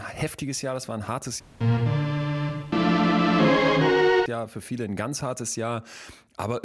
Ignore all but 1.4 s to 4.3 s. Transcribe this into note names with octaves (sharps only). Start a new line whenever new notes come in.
A#2
D3
F3 A3 D4 E4
D#3 C#4 G#4 C5
F#4 A#4